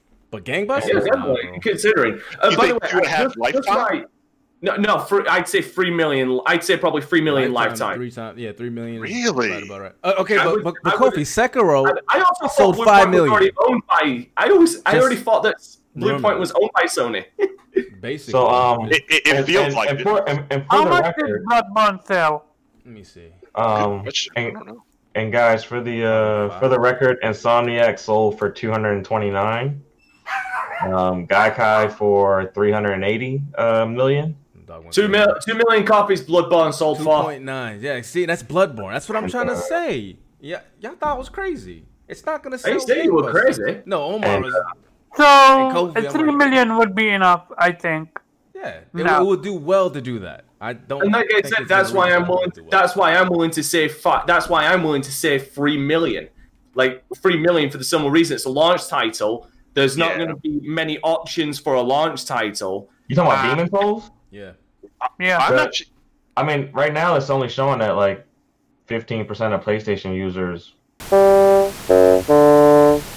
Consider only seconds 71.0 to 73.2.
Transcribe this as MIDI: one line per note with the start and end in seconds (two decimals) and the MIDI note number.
71.12 71.63 55
71.89 72.14 42
72.30 72.92 50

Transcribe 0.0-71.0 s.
But gangbusters, Yeah, definitely. Considering, uh, You by the way, two and a half just- just lifetime? like- no, no. For, I'd say three million. I'd say probably three million lifetime. three times. Yeah, three million. Really? Right about right. Uh, okay, I but, would- but, but I would- Kofi Sekiro. I, I also Sold thought five Bluepoint million. was already owned by. I always. I already thought that Bluepoint Remember. was owned by Sony. basically. So, um, It, it, it and, feels and, like and it. for, and, and for How the much did record, Bloodborne sell? Let me see. Um, Which, I don't know. And guys, for the uh, for the record, Insomniac sold for 229. Um, Gaikai for 380 uh, million. Two, mil- two million copies Bloodborne sold Two for. point nine. Yeah, see, that's Bloodborne. That's what I'm trying to say. Yeah, y'all thought it was crazy. It's not gonna I sell. didn't say you were crazy. No, Omar And, was. So Kofi, uh, I'm three right. million would be enough, I think. Yeah, it, No. it would do well to do that. I don't. And like I said, that's gonna why I'm willing. to well. That's why I'm willing to say. five. that's why I'm willing to say three million. Like three million for the simple reason it's a launch title. There's not Yeah. going to be many options for a launch title. You talking about Uh, Demon Souls? Yeah, Yeah. I'm But- not. sh- I mean, right now it's only showing that like 15% of PlayStation users